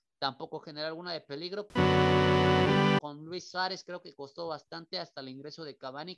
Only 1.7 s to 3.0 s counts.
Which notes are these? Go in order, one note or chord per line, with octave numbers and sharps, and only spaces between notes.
F#2 D3 F#3 B3
D3 G3 B3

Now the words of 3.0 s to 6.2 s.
Con Luis Suárez creo que costó bastante hasta el ingreso de Cavani.